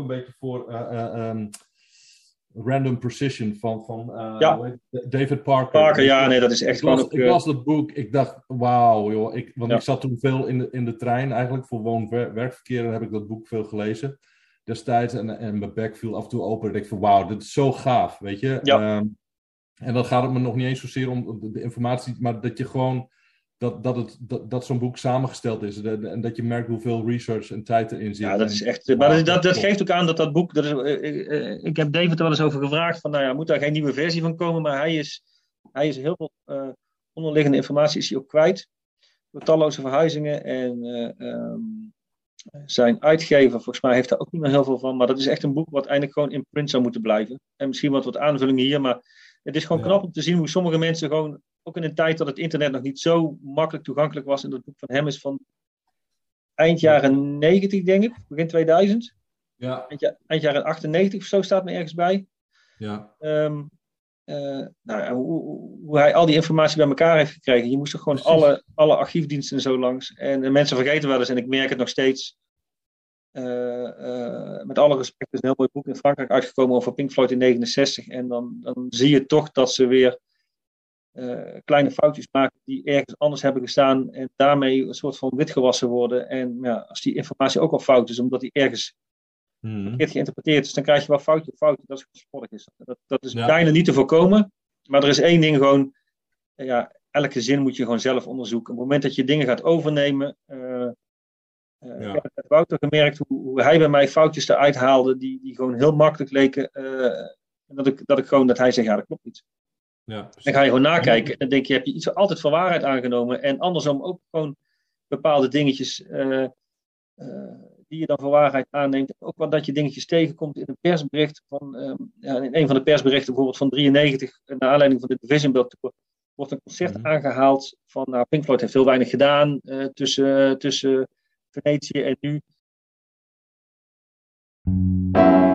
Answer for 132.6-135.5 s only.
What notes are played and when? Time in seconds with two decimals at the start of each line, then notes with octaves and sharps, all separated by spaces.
134.67 F#2
135.15 F#2 G3 B3 C#4 E4 E5